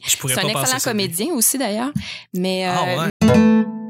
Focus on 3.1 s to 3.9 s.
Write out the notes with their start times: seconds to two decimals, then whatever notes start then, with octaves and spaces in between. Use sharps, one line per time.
3.21 A3
3.28 B2
3.34 A3